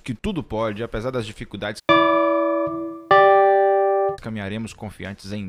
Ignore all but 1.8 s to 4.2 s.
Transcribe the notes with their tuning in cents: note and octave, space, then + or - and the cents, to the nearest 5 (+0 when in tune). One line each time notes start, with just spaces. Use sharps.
E4 +0 D5 -40 D6 +0
G4 +0 D5 +0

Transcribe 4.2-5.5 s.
caminharemos confiantes em